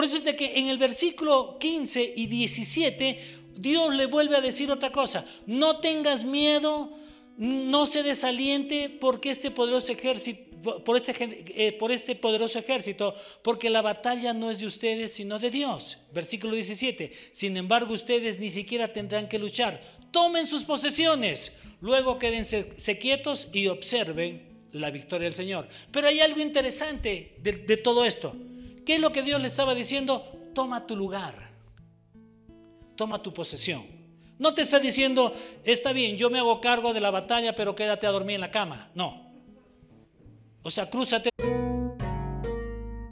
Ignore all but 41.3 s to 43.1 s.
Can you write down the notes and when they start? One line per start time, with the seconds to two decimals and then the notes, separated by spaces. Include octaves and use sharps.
41.39 C2 B3 A#4 B4
42.00 G#1 C#3 F#3
42.44 A#3